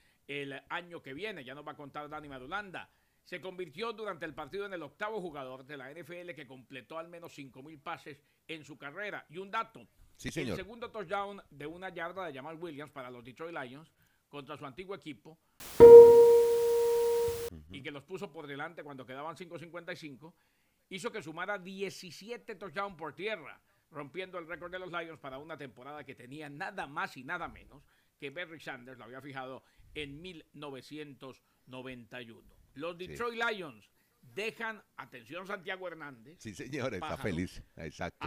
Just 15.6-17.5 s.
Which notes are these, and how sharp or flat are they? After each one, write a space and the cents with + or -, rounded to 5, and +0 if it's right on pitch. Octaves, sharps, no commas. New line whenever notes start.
A#4 +10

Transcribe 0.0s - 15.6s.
el año que viene. Ya nos va a contar Dani Madulanda se convirtió durante el partido en el octavo jugador de la NFL que completó al menos 5.000 pases en su carrera. Y un dato, sí, el segundo touchdown de una yarda de Jamal Williams para los Detroit Lions contra su antiguo equipo